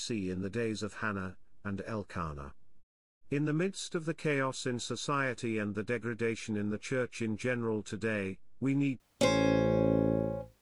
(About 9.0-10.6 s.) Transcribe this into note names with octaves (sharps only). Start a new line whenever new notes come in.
A1 C#4 C5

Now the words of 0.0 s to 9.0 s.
see in the days of Hannah and Elkanah. In the midst of the chaos in society and the degradation in the church in general today, we need